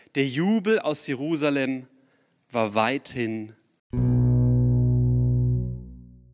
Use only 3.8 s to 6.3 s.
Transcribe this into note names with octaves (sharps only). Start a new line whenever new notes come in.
B1 B2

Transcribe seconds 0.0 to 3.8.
Der Jubel aus Jerusalem war weithin